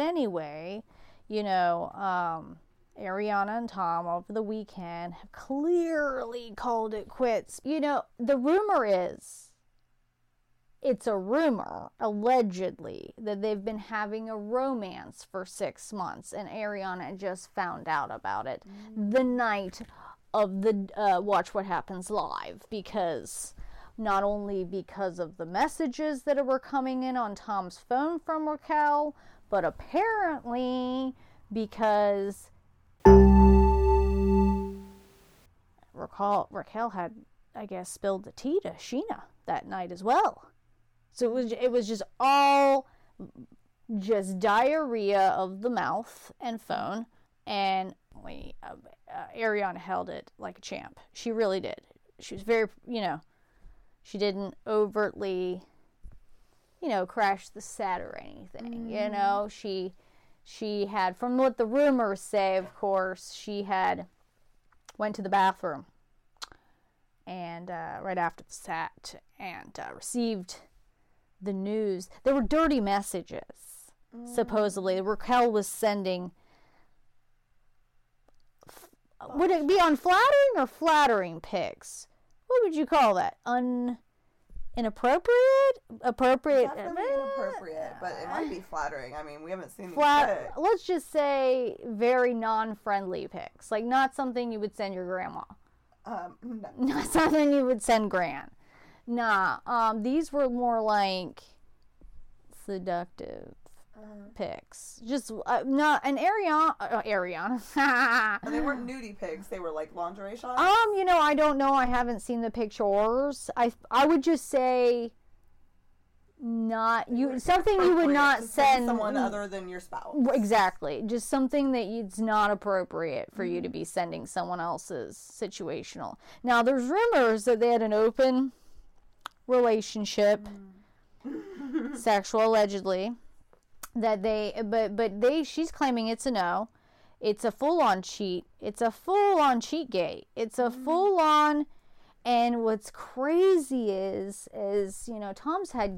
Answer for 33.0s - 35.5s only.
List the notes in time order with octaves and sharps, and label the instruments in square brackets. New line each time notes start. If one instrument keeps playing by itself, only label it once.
[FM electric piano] C2 G3 G4 A5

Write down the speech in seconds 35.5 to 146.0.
Raquel, Raquel had, I guess, spilled the tea to Scheana that night as well. So it was it was just all just diarrhea of the mouth and phone, and we uh, uh, Ariana held it like a champ. She really did. She was very, you know, she didn't overtly, you know, crash the set or anything. You know, she she had, from what the rumors say, of course, she had went to the bathroom and uh, right after the set and uh, received the news. There were dirty messages, supposedly. Raquel was sending. f- Would it be unflattering or flattering pics? What would you call that? Un. Inappropriate? Appropriate? definitely inappropriate, but it might be flattering. I mean, we haven't seen Flat, let's just say very non-friendly pics, like not something you would send your grandma. Um, no. not something you would send Gran. Nah, um, these were more like seductive pics. Just uh, not an Ariana. Uh, Ariana. And they weren't nudie pics. They were like lingerie shots. um, you know, I don't know. I haven't seen the pictures. I I would just say not you something you would not send someone other than your spouse. Exactly. Just something that it's not appropriate for you to be sending someone else's situational. Now, there's rumors that they had an open relationship, sexual allegedly. That they, but but they, she's claiming it's a no. It's a full on cheat. It's a full on cheat gate. It's a full on. And what's crazy is, is you know, Tom's had